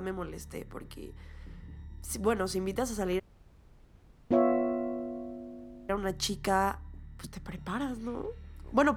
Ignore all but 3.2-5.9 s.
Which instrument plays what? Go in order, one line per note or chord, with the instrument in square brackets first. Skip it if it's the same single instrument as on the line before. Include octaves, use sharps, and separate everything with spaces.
[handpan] B3 F4 C#5 E5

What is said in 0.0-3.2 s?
me molesté porque, bueno, si invitas a salir